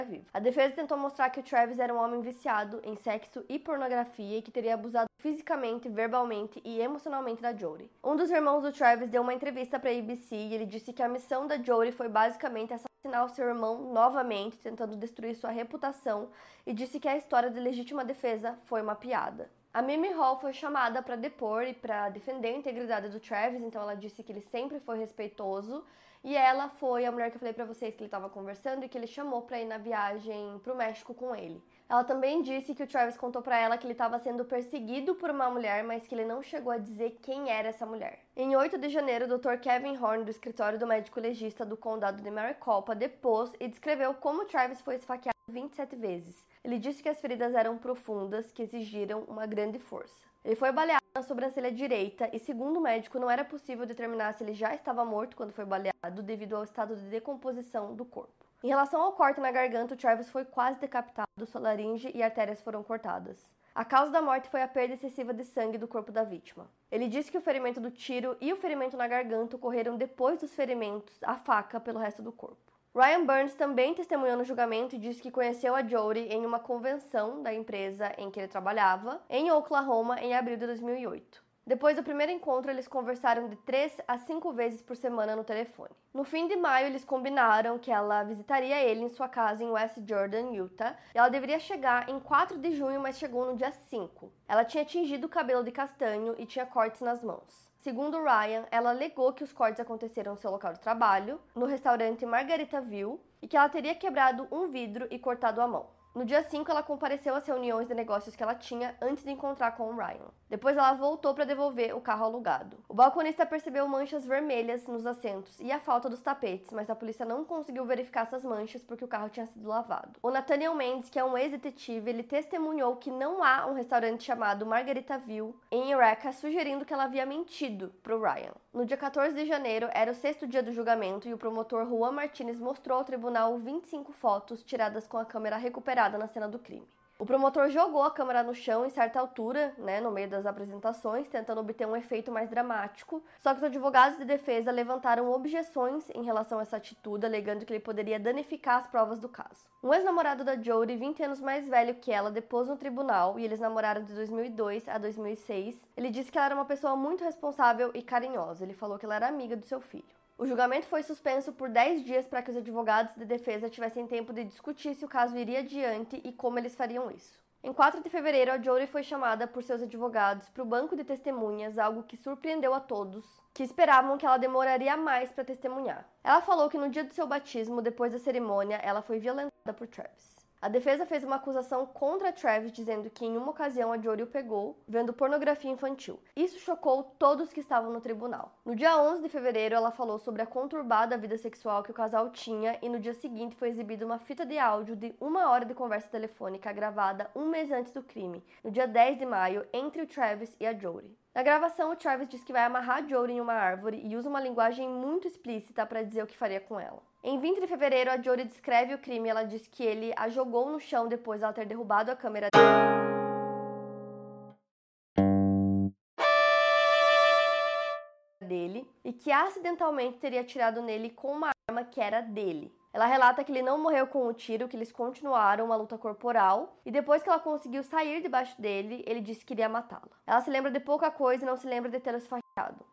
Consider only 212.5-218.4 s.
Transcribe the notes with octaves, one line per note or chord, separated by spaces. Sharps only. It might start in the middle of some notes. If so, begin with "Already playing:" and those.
C3 G#3 C#4 G#4 A#4
G2
D5 E5